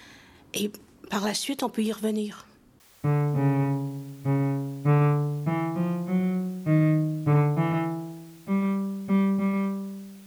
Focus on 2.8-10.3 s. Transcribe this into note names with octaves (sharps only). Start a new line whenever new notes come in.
D3
C#3
C#3
D3
E3
F3
F#3
D#3
D3
E3
G3
G3
G3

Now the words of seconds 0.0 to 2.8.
Et par la suite, on peut y revenir.